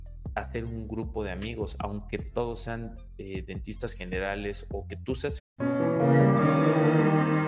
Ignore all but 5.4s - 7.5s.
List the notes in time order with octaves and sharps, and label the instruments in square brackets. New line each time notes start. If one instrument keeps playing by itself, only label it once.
[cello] B2 [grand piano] C#4
[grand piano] E3
[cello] C#3 [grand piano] A#3
[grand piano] G3
[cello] D#3 [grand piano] C#4
[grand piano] E3
A#3
G3
C4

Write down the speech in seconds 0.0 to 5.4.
hacer un grupo de amigos, aunque todos sean eh, dentistas generales o que tú seas